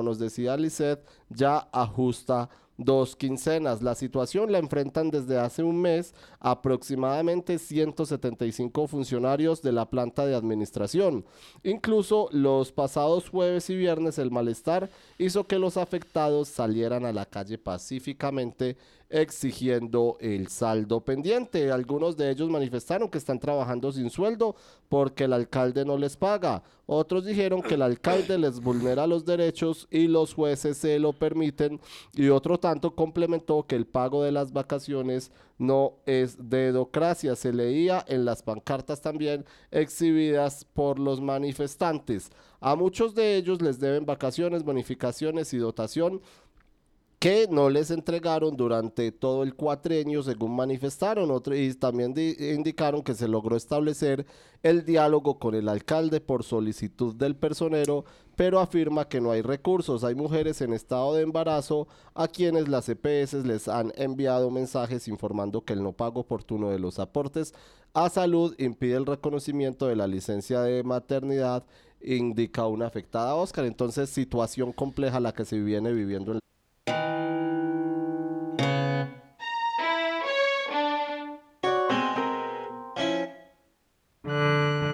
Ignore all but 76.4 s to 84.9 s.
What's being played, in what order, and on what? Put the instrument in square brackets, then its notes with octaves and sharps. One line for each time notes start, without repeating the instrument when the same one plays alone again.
[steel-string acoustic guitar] D#3 E3
C#3 B3
[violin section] A#5
E4
C#5
D4
[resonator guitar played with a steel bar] F#4 D5 [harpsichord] C#5
[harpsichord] B2 G#3 [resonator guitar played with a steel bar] C4
[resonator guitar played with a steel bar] C4 A#4
[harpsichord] F3 C#4 E4
[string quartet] D3 F#6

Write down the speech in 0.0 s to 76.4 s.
nos decía Lisset ya ajusta dos quincenas. La situación la enfrentan desde hace un mes aproximadamente 175 funcionarios de la planta de administración. Incluso los pasados jueves y viernes el malestar hizo que los afectados salieran a la calle pacíficamente exigiendo el saldo pendiente. Algunos de ellos manifestaron que están trabajando sin sueldo porque el alcalde no les paga. Otros dijeron que el alcalde les vulnera los derechos y los jueces se lo permiten. Y otro tanto complementó que el pago de las vacaciones no es dedocracia. Se leía en las pancartas también exhibidas por los manifestantes. A muchos de ellos les deben vacaciones, bonificaciones y dotación que no les entregaron durante todo el cuatrenio, según manifestaron. Otro, y también indicaron que se logró establecer el diálogo con el alcalde por solicitud del personero, pero afirma que no hay recursos. Hay mujeres en estado de embarazo a quienes las EPS les han enviado mensajes informando que el no pago oportuno de los aportes a salud impide el reconocimiento de la licencia de maternidad indica una afectada Oscar. Entonces, situación compleja la que se viene viviendo en